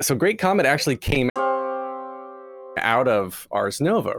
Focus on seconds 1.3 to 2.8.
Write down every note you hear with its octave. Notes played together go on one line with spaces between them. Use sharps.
C4 G4 C#5 F5